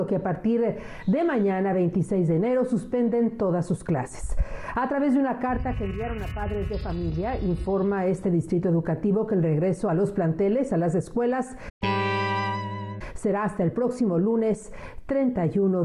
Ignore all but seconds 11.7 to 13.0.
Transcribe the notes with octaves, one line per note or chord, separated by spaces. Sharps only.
G#2 G3 G4 B5